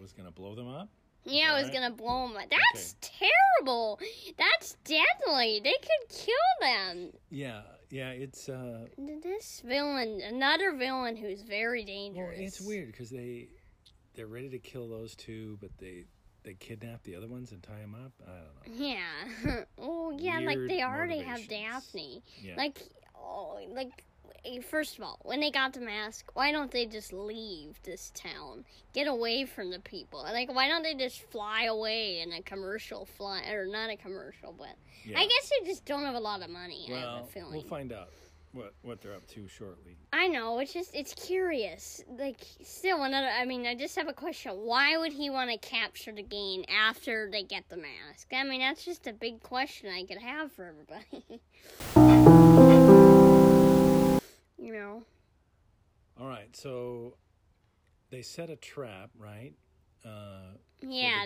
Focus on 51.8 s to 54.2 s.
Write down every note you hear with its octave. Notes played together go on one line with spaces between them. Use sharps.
B1
E3
C4
G3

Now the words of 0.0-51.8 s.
was to blow them up. Yeah, it was Alright. gonna blow them up. That's terrible. That's deadly. They could kill them. Yeah, yeah. It's uh, This villain, another villain who's very well, dangerous. it's weird because they they're ready to kill those two, but they they kidnap the other ones and tie them up. I don't know. Yeah. oh, yeah. like they already have. Daphne. Yeah. Like, oh, like. First of all, when they got the mask, why don't they just leave this town? Get away from the people. Like, why don't they just fly away in a commercial fly, or not a commercial, but Yeah. I guess they just don't have a lot of money. I have well, a feeling. we'll find out what what they're up to shortly. I know, it's just it's curious. Like still another I mean, I just have a question. Why would he want to capture the game after they get the mask? I mean, that's just a big question I could have for everybody.